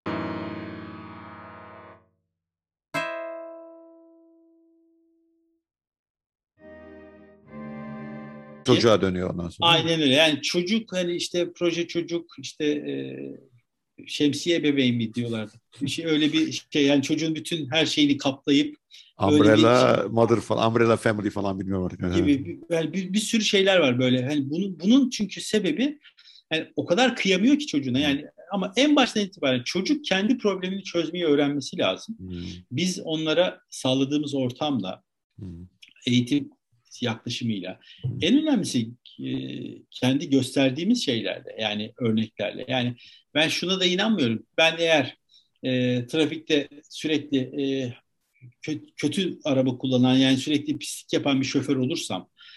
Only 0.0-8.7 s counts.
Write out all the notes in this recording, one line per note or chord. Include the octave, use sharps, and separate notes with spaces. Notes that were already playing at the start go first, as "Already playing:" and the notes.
F#2 A2 E3 D#4
E4 C5 D#5 E5
E2 G#3 D#4 G4 D#5
D2 C#3 D#4 G4 C5 D5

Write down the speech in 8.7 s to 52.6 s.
çocuğa dönüyor ondan sonra. Aynen öyle. Yani çocuk hani işte proje çocuk işte e, şemsiye ebeveyn mi diyorlardı. Şey öyle bir şey yani çocuğun bütün her şeyini kaplayıp Umbrella bir, Mother falan, Umbrella Family falan bilmiyorum artık. Gibi yani bir, bir sürü şeyler var böyle. Hani bunun bunun çünkü sebebi yani o kadar kıyamıyor ki çocuğuna. Yani ama en baştan itibaren çocuk kendi problemini çözmeyi öğrenmesi lazım. Hmm. Biz onlara sağladığımız ortamla, hmm. eğitim yaklaşımıyla, hmm. en önemlisi e, kendi gösterdiğimiz şeylerle, yani örneklerle. Yani ben şuna da inanmıyorum. Ben eğer e, trafikte sürekli e, kötü, kötü araba kullanan, yani sürekli pislik yapan bir şoför olursam,